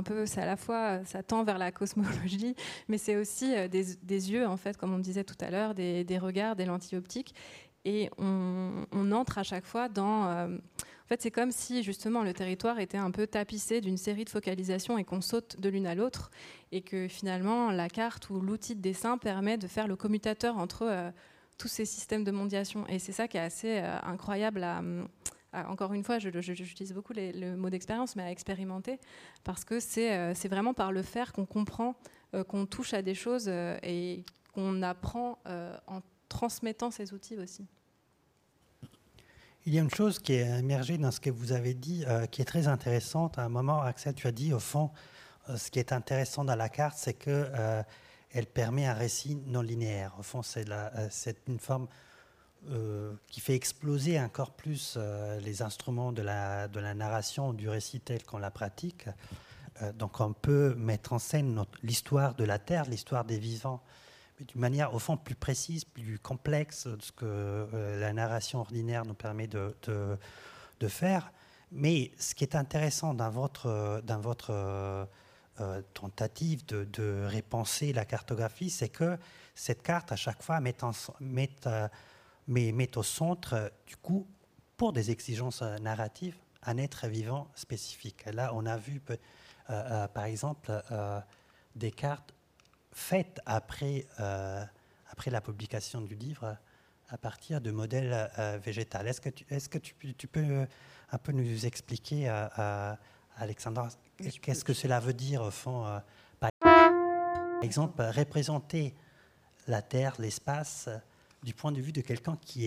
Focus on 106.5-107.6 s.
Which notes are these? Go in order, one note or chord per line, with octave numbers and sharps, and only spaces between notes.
E4 F4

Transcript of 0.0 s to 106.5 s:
peu, c'est à la fois, ça tend vers la cosmologie, mais c'est aussi des, des, yeux, en fait, comme on disait tout à l'heure, des, des, regards, des lentilles optiques. Et on, on entre à chaque fois dans en fait, c'est comme si justement le territoire était un peu tapissé d'une série de focalisations et qu'on saute de l'une à l'autre, et que finalement la carte ou l'outil de dessin permet de faire le commutateur entre euh, tous ces systèmes de mondiation. Et c'est ça qui est assez euh, incroyable à, encore une fois, j'utilise beaucoup le mot d'expérience, mais à expérimenter, parce que c'est euh, vraiment par le faire qu'on comprend, qu'on touche à des choses et qu'on apprend en transmettant ces outils aussi. Il y a une chose qui est émergée dans ce que vous avez dit, euh, qui est très intéressante. À un moment, Axel, tu as dit, au fond, euh, ce qui est intéressant dans la carte, c'est que euh, elle permet un récit non linéaire. Au fond, c'est une forme qui fait exploser encore plus les instruments de la, de la narration, du récit tel qu'on la pratique. donc, on peut mettre en scène l'histoire de la Terre, l'histoire des vivants d'une manière au fond plus précise, plus complexe de ce que euh, la narration ordinaire nous permet de, faire. Mais ce qui est intéressant dans votre, dans votre euh, euh, tentative de, de, repenser la cartographie, c'est que cette carte, à chaque fois, met, met, met, met, au centre, du coup, pour des exigences narratives, un être vivant spécifique. Là, on a vu, par exemple, des cartes faites après, après la publication du livre à partir de modèles végétaux. Est-ce que, tu, est-ce que tu, tu, peux un peu nous expliquer, à Alexandra, qu'est-ce que cela veut dire au fond Par